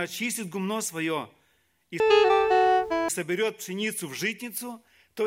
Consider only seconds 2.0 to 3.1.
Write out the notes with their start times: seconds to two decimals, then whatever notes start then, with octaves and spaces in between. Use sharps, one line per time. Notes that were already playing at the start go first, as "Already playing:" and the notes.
Already playing: A4
2.10 G#4
2.24 F#4
2.30 G4
2.50 F#4
2.91 E4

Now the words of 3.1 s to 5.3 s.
соберет пшеницу в житницу, то